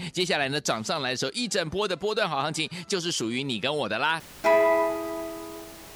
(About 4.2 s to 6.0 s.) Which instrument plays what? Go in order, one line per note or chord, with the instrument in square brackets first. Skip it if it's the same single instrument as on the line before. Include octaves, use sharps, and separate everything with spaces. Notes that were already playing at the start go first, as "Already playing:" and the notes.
[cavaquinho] E4 G#4 A5 B5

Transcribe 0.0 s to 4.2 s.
接下来呢涨上来的时候，一整波的波段好行情就是属于你跟我的啦！